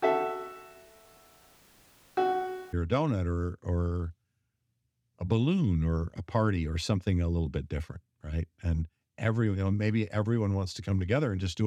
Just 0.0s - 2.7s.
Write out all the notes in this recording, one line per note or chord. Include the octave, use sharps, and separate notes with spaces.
F#4 A4 E5
F#4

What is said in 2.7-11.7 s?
or a donut or, or a balloon or a party or something a little bit different, right? And every, you know, maybe everyone wants to come together and just do